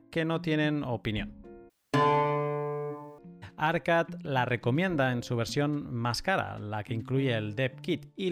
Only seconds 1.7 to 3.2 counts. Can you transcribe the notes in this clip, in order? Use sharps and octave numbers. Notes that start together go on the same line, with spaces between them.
D3